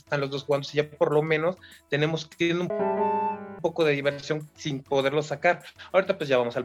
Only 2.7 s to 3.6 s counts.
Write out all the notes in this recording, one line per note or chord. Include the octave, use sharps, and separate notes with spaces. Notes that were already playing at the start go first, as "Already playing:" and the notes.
Already playing: G#3 E5
G3 A5
G#3 A5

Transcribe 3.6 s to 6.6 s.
poco de diversión sin poderlo sacar. Ahorita pues ya vamos al